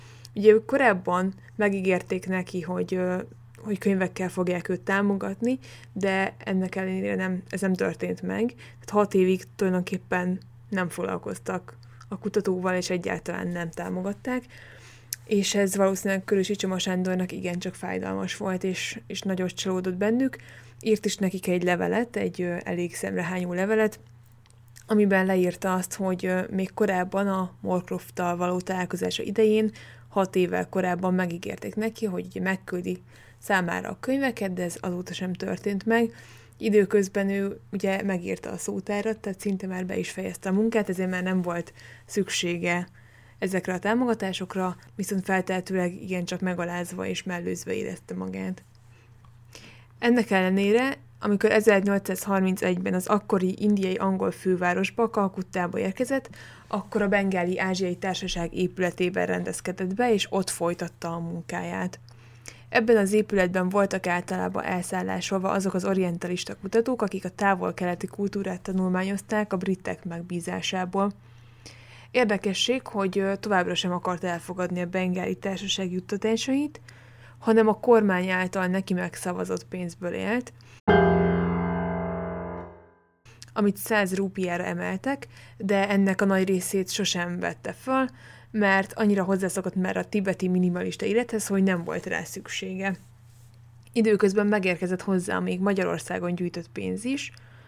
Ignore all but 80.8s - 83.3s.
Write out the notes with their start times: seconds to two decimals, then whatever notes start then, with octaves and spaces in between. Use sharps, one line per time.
80.88 C2 F2 G4 G#4 F5 G6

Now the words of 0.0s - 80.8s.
Ugye ők korábban megígérték neki, hogy hogy könyvekkel fogják őt támogatni, de ennek ellenére nem, ez nem történt meg. Tehát hat évig tulajdonképpen nem foglalkoztak a kutatóval, és egyáltalán nem támogatták, és ez valószínűleg Körösi Csoma Sándornak igencsak fájdalmas volt, és, és nagyot csalódott bennük. Írt is nekik egy levelet, egy elég szemrehányó levelet, amiben leírta azt, hogy még korábban a Morcroft-tal való találkozása idején, hat évvel korábban megígérték neki, hogy megküldi számára a könyveket, de ez azóta sem történt meg, Időközben ő ugye megírta a szótárat, tehát szinte már be is fejezte a munkát, ezért már nem volt szüksége ezekre a támogatásokra, viszont feltehetőleg igencsak megalázva és mellőzve érezte magát. Ennek ellenére, amikor 1831-ben az akkori indiai angol fővárosba, Kalkuttába érkezett, akkor a Bengáli Ázsiai Társaság épületében rendezkedett be, és ott folytatta a munkáját. Ebben az épületben voltak általában elszállásolva azok az orientalista kutatók, akik a távol-keleti kultúrát tanulmányozták a britek megbízásából. Érdekesség, hogy továbbra sem akart elfogadni a bengáli társaság juttatásait, hanem a kormány által neki megszavazott pénzből élt,